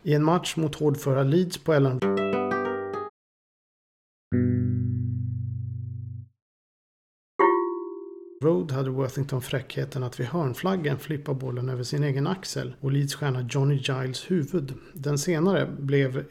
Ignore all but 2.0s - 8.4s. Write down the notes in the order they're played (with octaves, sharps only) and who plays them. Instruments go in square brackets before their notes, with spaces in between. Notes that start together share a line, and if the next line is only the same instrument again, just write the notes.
[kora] G2
E5
B3
G4
A#4
G#4
[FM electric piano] G2 B2
[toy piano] E4 F4 G4